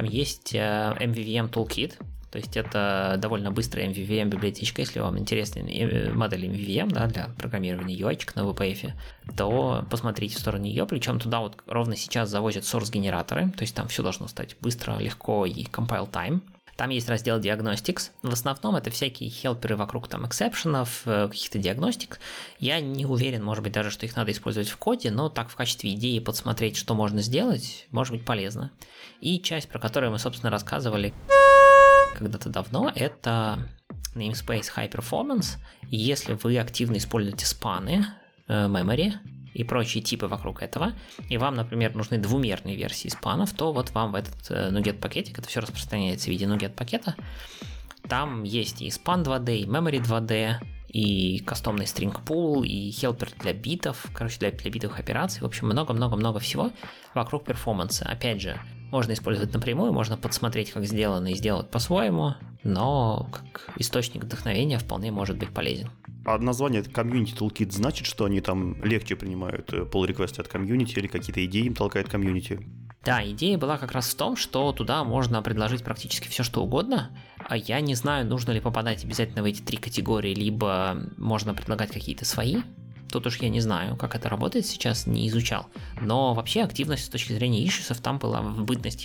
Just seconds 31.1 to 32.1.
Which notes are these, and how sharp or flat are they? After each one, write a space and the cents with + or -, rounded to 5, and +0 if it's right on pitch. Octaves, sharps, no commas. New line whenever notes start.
C#5 -10